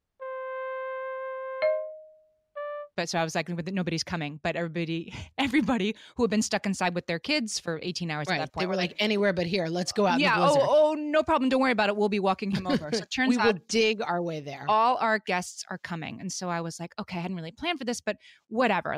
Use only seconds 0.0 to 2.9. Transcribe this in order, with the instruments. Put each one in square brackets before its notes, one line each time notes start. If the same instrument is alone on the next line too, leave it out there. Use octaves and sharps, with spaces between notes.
[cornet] C5
[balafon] D#5
[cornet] D5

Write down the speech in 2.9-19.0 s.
But so I was like, nobody's coming. But everybody, everybody who had been stuck inside with their kids for 18 hours at that point. they were like anywhere but here let's go out yeah, oh, oh, no problem. Don't worry about it. We'll be walking him over. So it turns we will dig our way there all our guests are coming. And so I was like, okay, I hadn't really planned for this, but whatever.